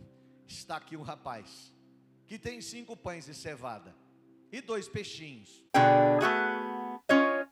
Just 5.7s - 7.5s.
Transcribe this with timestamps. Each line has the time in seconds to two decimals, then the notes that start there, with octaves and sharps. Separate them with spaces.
5.74 B2 D3 D4 G#4 G5
6.21 A3 B3 F#4 G#4
7.09 C#4 F4 C#5 D#5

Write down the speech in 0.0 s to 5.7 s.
Está aqui um rapaz que tem cinco pães de cevada e dois peixinhos.